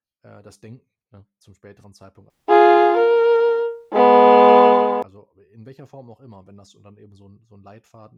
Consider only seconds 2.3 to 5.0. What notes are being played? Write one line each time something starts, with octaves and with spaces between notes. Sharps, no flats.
F4 G#4
A#4
G#3 B3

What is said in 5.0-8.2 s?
Also in welcher Form auch immer, wenn das dann eben so ein, so ein Leitfaden